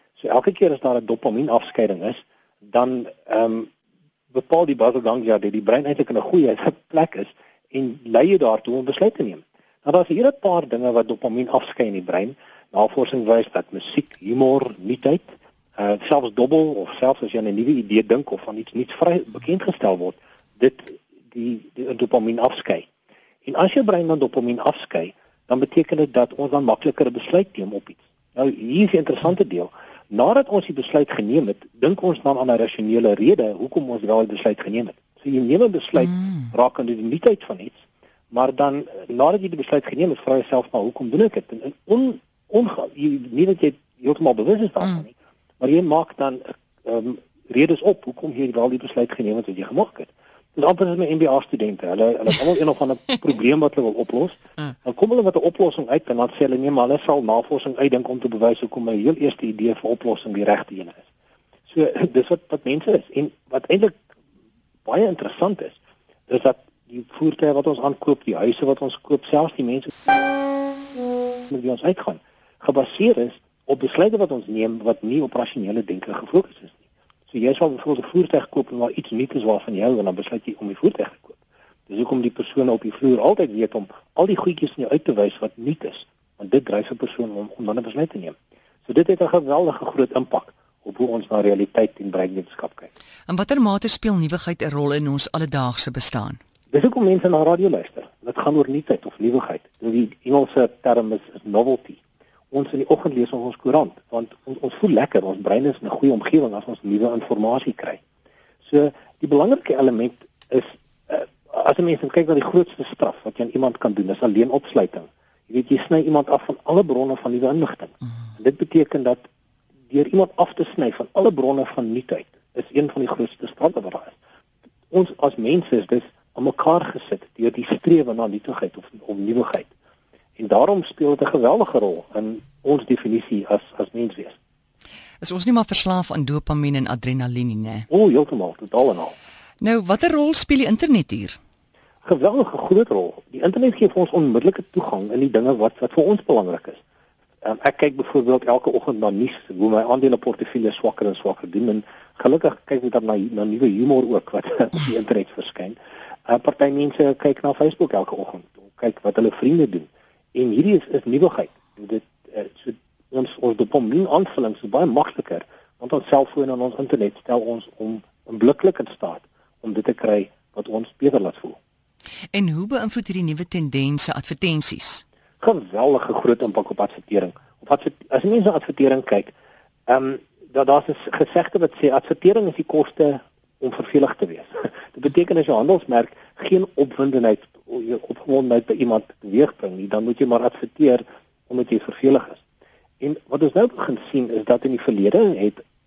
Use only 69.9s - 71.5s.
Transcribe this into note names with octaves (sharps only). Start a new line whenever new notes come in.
C#4 G5
B3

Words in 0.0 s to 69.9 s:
So elke keer as daar 'n dopamienafskeiding is, dan ehm um, bepaal die basal ganglia dat die brein eintlik in 'n goeie plek is en lei jy daartoe om besluite te neem. Nou daar's hier 'n paar dinge wat dopamien afskei in die brein. Navorsing wys dat musiek, humor, nuutheid, uh selfs dobbel of selfs as jy aan 'n nuwe idee dink of van iets nuuts vry bekend gestel word, dit die die dopamien afskei. En as jou brein dan dopamien afskei, dan beteken dit dat ons dan makliker besluit neem op iets. Nou hier is 'n interessante deel. Nadat ons die besluit geneem het, dink ons dan aan 'n rasionele rede hoekom ons wel die besluit geneem het. So jy neem 'n besluit mm. rakende die nuutheid van iets, maar dan nadat jy die besluit geneem het, vra jy jouself maar hoekom doen ek dit? En on, on nie dat jy heeltemal bewus is daarvan mm. nie, maar jy maak dan ehm um, redes op hoekom jy wel die besluit geneem het wat jy gemaak het. Dis amper as my MBA studente. Hulle hulle het almal een of ander probleem wat hulle wil oplos. Ah. Dan kom hulle met 'n oplossing uit en dan sê hulle nee, maar hulle sal navorsing uitdink om te bewys hoekom my heel eerste idee vir oplossing die regte een is. So dis wat wat mense is en wat eintlik baie interessant is, is dat die voertuie wat ons aankoop, die huise wat ons koop, selfs die mense